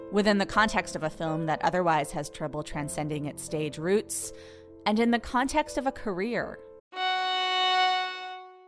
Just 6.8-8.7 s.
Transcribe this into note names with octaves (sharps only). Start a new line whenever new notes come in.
F#4 F#5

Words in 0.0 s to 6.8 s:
within the context of a film that otherwise has trouble transcending its stage roots, and in the context of a career,